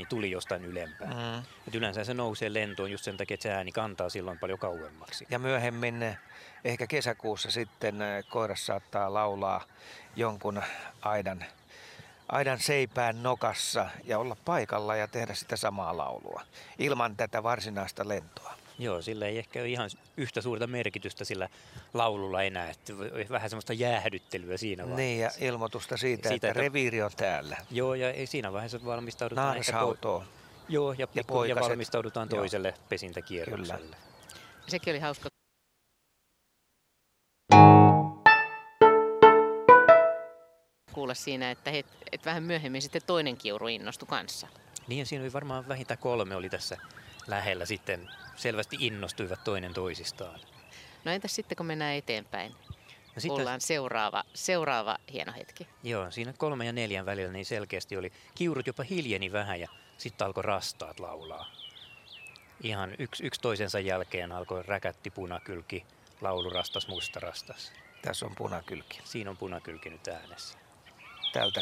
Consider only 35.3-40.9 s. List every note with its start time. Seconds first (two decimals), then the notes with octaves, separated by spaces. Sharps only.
37.52 G#2 D#3 F#3 G#5
38.26 A5
38.82 A4
39.22 A4
39.69 B4
39.89 E5